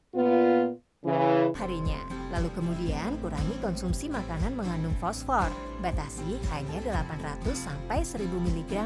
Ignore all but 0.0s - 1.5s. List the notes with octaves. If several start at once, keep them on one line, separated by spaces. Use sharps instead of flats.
A#2 B3 F4
C#3 E3